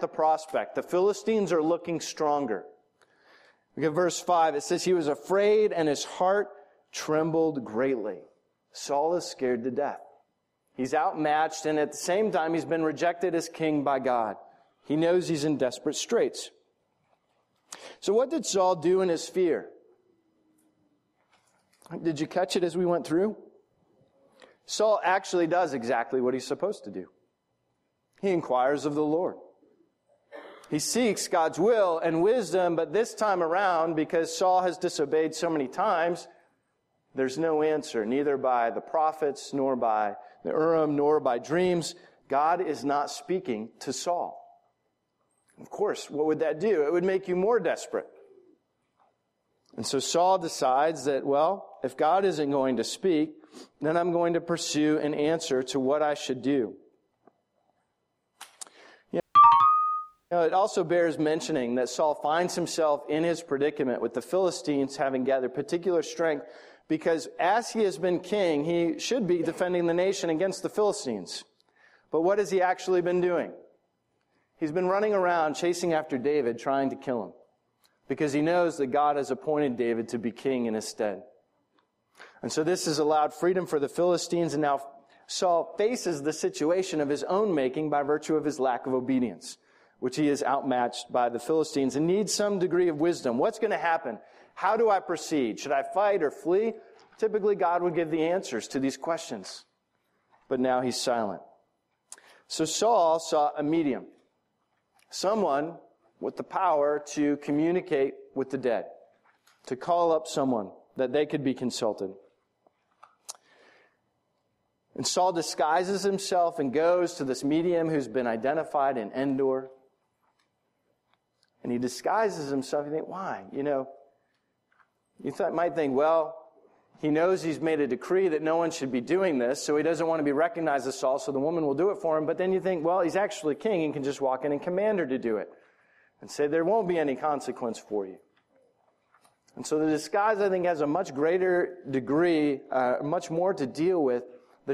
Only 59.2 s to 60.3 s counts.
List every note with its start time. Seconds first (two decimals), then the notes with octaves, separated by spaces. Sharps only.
59.35 D6
59.44 A#5
59.52 C#6
59.60 D#6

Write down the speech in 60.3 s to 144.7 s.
know, it also bears mentioning that Saul finds himself in his predicament with the Philistines having gathered particular strength because as he has been king, he should be defending the nation against the Philistines. But what has he actually been doing? He's been running around chasing after David, trying to kill him because he knows that God has appointed David to be king in his stead. And so this has allowed freedom for the Philistines, and now Saul faces the situation of his own making by virtue of his lack of obedience, which he is outmatched by the Philistines and needs some degree of wisdom. What's going to happen? How do I proceed? Should I fight or flee? Typically, God would give the answers to these questions. But now he's silent. So Saul saw a medium. Someone with the power to communicate with the dead. To call up someone that they could be consulted. And Saul disguises himself and goes to this medium who's been identified in Endor. And he disguises himself. You think, why? You know, you th- might think, well, he knows he's made a decree that no one should be doing this, so he doesn't want to be recognized as Saul, so the woman will do it for him. But then you think, well, he's actually king and can just walk in and command her to do it. And say, there won't be any consequence for you. And so the disguise, I think, has a much greater degree, uh, much more to deal with the